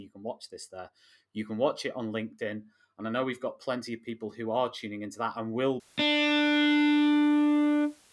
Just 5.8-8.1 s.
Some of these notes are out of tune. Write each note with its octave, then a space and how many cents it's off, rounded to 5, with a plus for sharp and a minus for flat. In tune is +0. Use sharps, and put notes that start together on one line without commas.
D4 +15